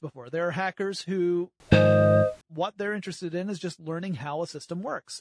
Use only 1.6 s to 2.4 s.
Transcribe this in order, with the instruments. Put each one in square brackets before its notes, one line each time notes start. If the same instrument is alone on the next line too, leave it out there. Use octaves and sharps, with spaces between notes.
[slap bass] G#2 D#3 F3 [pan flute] C5 [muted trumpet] D#5